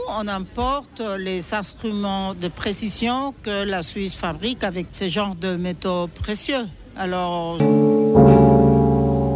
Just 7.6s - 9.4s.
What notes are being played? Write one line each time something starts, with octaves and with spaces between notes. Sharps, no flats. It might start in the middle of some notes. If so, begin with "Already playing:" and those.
Already playing: D3 A3 C#4
D2 C#3 G3 C#4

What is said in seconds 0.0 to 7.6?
on importe les instruments de précision que la Suisse fabrique avec ce genre de métaux précieux. Alors